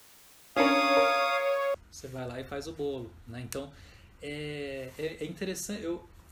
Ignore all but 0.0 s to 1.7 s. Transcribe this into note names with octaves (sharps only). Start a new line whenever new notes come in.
C#4 D4 A#4 C#5 F5 D#6
A#4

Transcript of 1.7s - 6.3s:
você vai lá e faz o bolo, né? Então é, é, é interessante, eu,